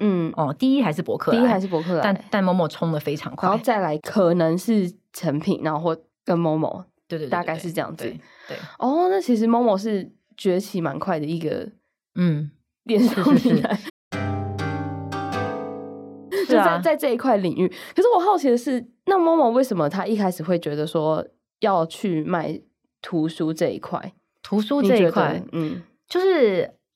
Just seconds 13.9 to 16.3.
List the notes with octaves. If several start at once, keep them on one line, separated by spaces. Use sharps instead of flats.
G2 C3 G#3 G5
D#3 G3 C#4 D4
C#4 D#4 G4
G#2 A3 B3 G4 G#4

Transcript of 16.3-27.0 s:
就在、啊、在这一块领域，可是我好奇的是，那 Momo 为什么他一开始会觉得说 要去卖图书这一块？图书这一块，嗯，就是